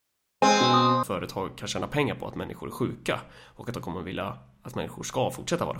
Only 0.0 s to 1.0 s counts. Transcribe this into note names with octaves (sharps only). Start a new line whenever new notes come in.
G#3 C4 G#5
B2
D#6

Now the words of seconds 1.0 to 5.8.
företag kan tjäna pengar på att människor är sjuka och att de kommer vilja att människor ska fortsätta vara